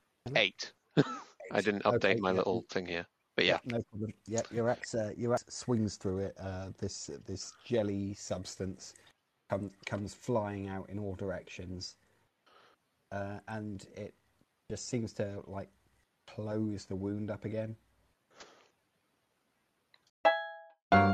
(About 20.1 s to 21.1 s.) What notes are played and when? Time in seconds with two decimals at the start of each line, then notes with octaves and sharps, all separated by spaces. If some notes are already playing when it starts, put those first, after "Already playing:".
20.25 E5 G#5
20.92 G2 F#3 G3 A#3 C#5 F5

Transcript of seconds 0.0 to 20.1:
Eight. I didn't update Okay, my yeah. little thing here. But yeah. No problem. Yeah, your axe, uh, your axe swings through it. Uh, this this jelly substance comes comes flying out in all directions, uh, and it just seems to like close the wound up again.